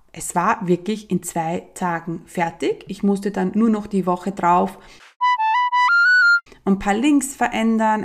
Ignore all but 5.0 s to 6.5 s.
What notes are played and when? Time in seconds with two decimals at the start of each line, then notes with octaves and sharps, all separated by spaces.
5.21 B5
5.38 A5
5.54 B5
5.72 B5
5.89 F6
6.05 F#6
6.22 F6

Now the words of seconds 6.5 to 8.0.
ein paar Links verändern.